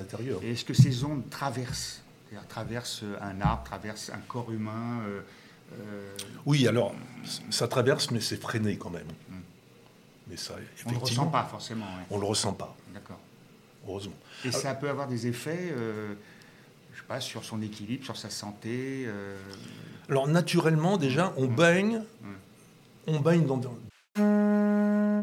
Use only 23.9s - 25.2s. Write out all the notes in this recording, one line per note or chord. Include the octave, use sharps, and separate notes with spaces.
G#3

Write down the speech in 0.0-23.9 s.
l'intérieur. Et est-ce que ces ondes traversent traversent un arbre, traversent un corps humain euh, euh, Oui, alors, ça traverse, mais c'est freiné quand même. Mais ça, On ne le effectivement, ressent pas forcément. ouais. on le ressent pas, D'accord. heureusement. Et ça peut avoir des effets, euh, pas, sur son équilibre, sur sa santé. euh, Alors, naturellement, déjà, on baigne, on baigne dans,